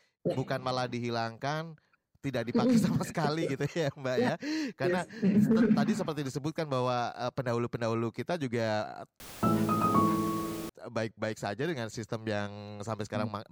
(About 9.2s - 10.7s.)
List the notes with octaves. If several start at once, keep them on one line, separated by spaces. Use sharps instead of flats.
A2 E3 G#3 E6
D#6
D#6
G#2 E3 A3 C#6